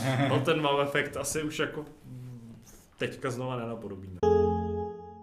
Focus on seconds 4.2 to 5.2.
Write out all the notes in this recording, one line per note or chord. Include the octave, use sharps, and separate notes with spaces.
F2 A3 G#4 G#5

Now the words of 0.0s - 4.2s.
no, ten wow efekt asi už jako teďka znova nenapodobíme.